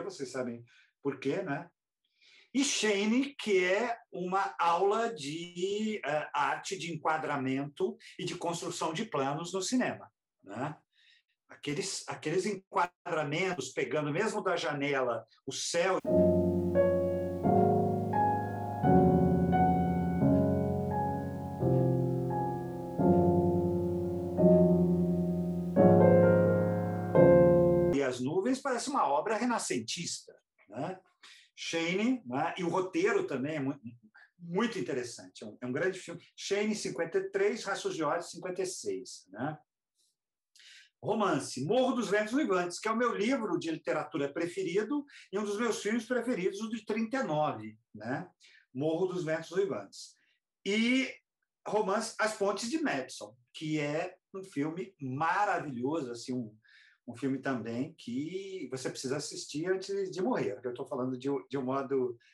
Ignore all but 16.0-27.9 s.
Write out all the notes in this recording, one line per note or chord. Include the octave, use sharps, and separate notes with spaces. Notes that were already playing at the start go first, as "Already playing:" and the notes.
F#2 F3 A#3 D#5
C#5
G#1 G#2 F#3 A#3 F5
G#5
F1 D#2 C#3 F#3 F#5
F#5
F#2 C#3 G#3
G#5
C2 C3 F3
G#5
G#1 F#2 F3 F5
F2 D#3 F#3 D#5
A#1 G#2 D#3 G#3 C#5
C5
A#4
A#4
D#2 C#3 F3 C5